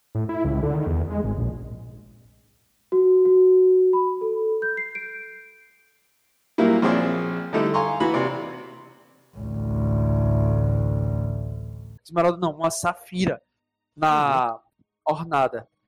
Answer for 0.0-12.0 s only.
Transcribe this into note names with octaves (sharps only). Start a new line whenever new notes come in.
A2
E4
C#2
D3
D#3
E2
G#3
G#1
A#1
F#4
F#4
B5
A4
G6
C7
D7
A#2 F#3 G3 A#3 E4
A#1 C4 G#4 C#5 D5 E5
D3 G3 A3 D#4 E4 A4
F5 G#5 A#5 C6 C#6
E3 F#4 B5
C3 D5
A1 D2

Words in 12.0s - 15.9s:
Esmeralda não, uma safira na ornada.